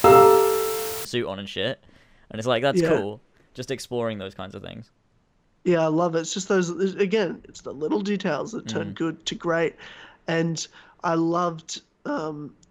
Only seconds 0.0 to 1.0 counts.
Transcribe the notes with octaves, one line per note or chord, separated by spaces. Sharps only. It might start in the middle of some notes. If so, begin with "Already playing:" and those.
G4 A4 F5 A#5 E6